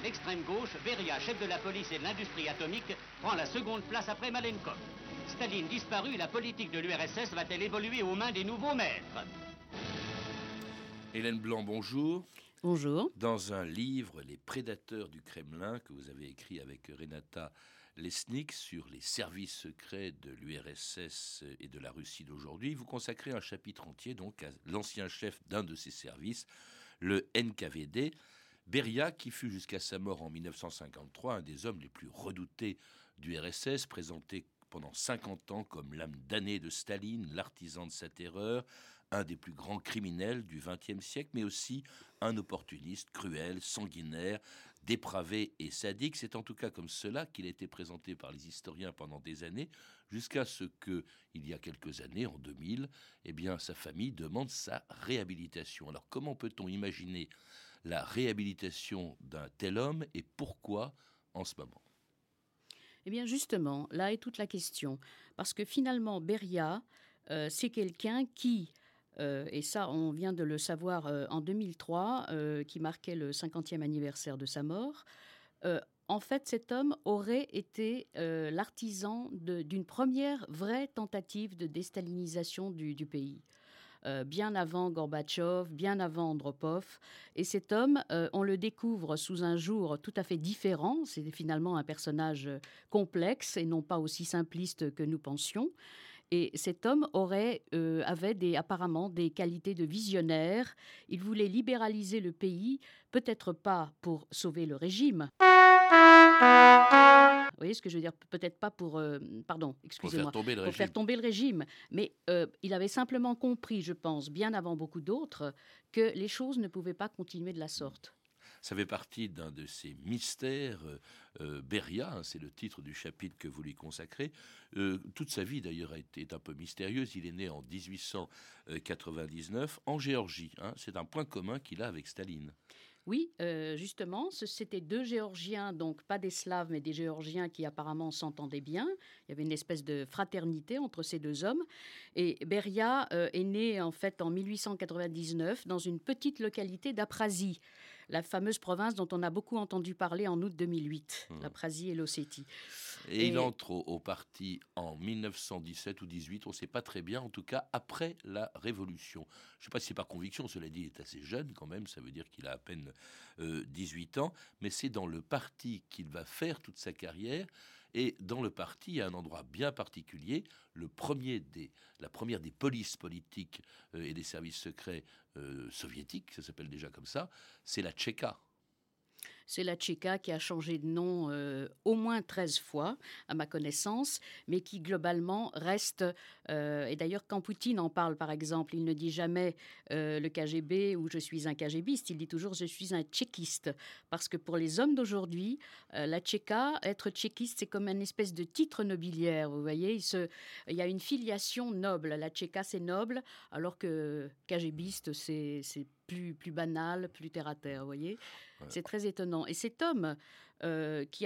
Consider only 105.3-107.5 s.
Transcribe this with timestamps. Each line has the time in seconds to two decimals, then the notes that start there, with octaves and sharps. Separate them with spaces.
105.41 F#4
105.91 E4
106.41 B3
106.92 C#4